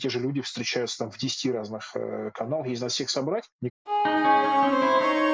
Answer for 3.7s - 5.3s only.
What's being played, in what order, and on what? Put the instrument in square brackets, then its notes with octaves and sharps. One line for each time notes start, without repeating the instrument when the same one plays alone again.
[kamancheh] G#4
[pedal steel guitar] D#4
[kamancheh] G#4
[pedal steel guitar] C#4
[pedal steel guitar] C#4 [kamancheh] C#5
[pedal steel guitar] C4
[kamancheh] C5
[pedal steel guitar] E4
[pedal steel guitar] D#4 [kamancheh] C#5